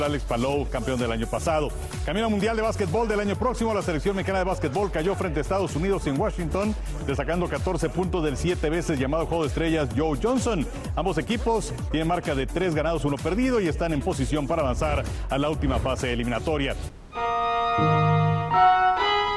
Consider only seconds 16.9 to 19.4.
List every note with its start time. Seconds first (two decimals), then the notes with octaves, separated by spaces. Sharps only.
17.13 A#3 D#6
17.78 G#2 D#3
18.51 F#4 F#5 A#5 E6
18.96 G#4 B5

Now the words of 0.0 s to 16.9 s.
Alex Palou, campeón del año pasado. Camino Mundial de Básquetbol del año próximo, la selección mexicana de básquetbol cayó frente a Estados Unidos en Washington, destacando 14 puntos del siete veces llamado Juego de Estrellas Joe Johnson. Ambos equipos tienen marca de tres ganados, uno perdido y están en posición para avanzar a la última fase eliminatoria.